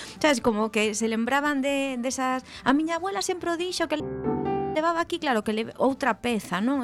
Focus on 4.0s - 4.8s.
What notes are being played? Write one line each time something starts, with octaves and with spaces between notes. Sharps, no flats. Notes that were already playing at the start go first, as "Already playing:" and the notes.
Already playing: D2 C3 G3
E2 D3 G3 A4
G4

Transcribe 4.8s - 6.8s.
levaba aquí, claro, que le, outra peza, non?